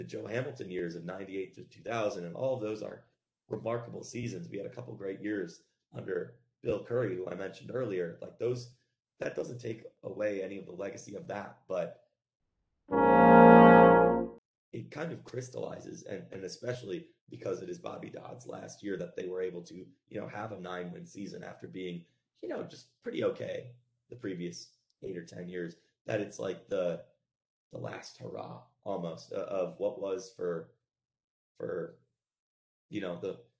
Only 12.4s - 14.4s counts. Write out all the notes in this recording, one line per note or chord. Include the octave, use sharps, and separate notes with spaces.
A#1 G#2 F3 A#3 C#4 A#4